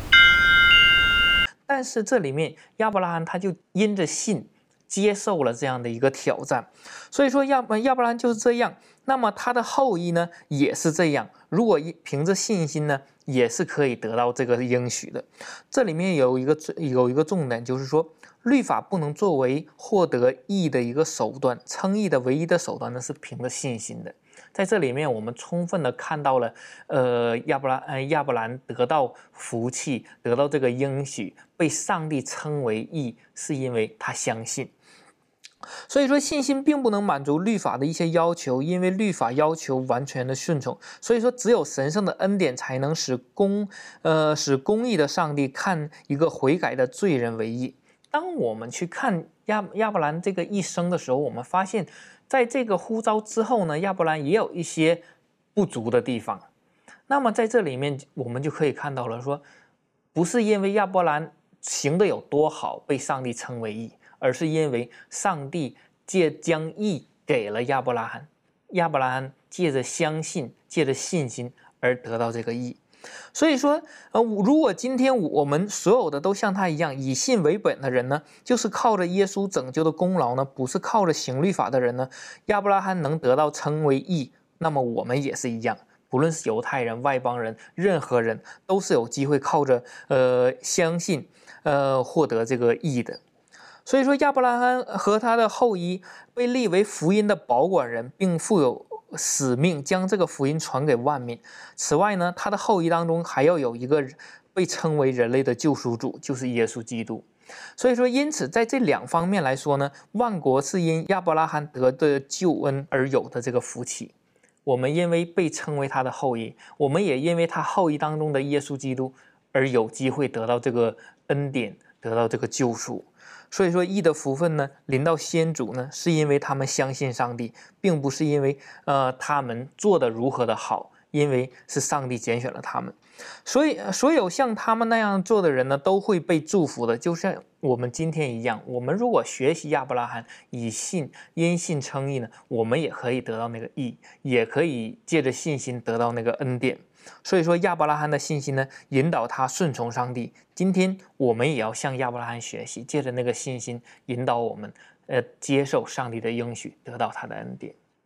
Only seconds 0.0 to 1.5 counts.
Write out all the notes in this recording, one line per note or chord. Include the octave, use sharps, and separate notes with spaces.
F6 G6 C7 F#7
F7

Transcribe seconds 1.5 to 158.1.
但是这里面亚伯拉罕他就因着信。接受了这样的一个挑战，所以说亚亚伯拉罕就是这样，那么他的后裔呢也是这样。如果凭着信心呢，也是可以得到这个应许的。这里面有一个有一个重点，就是说律法不能作为获得义的一个手段，称义的唯一的手段呢是凭着信心的。在这里面，我们充分的看到了，呃，亚伯兰，呃，亚伯兰得到福气，得到这个应许，被上帝称为义，是因为他相信。所以说，信心并不能满足律法的一些要求，因为律法要求完全的顺从。所以说，只有神圣的恩典才能使公，呃，使公义的上帝看一个悔改的罪人为义。当我们去看亚亚伯兰这个一生的时候，我们发现，在这个呼召之后呢，亚伯兰也有一些不足的地方。那么在这里面，我们就可以看到了，说不是因为亚伯兰行的有多好被上帝称为义。而是因为上帝借将义给了亚伯拉罕，亚伯拉罕借着相信，借着信心而得到这个义。所以说，呃，如果今天我们所有的都像他一样以信为本的人呢，就是靠着耶稣拯救的功劳呢，不是靠着行律法的人呢，亚伯拉罕能得到称为义，那么我们也是一样，不论是犹太人、外邦人，任何人都是有机会靠着呃相信，呃获得这个义的。所以说，亚伯拉罕和他的后裔被立为福音的保管人，并负有使命，将这个福音传给万民。此外呢，他的后裔当中还要有一个被称为人类的救赎主，就是耶稣基督。所以说，因此在这两方面来说呢，万国是因亚伯拉罕得的救恩而有的这个福气。我们因为被称为他的后裔，我们也因为他后裔当中的耶稣基督而有机会得到这个恩典，得到这个救赎。所以说，义的福分呢，临到先祖呢，是因为他们相信上帝，并不是因为呃他们做的如何的好，因为是上帝拣选了他们。所以，所有像他们那样做的人呢，都会被祝福的，就像我们今天一样。我们如果学习亚伯拉罕以信因信称义呢，我们也可以得到那个义，也可以借着信心得到那个恩典。所以说，亚伯拉罕的信心呢，引导他顺从上帝。今天我们也要向亚伯拉罕学习，借着那个信心引导我们，呃，接受上帝的应许，得到他的恩典。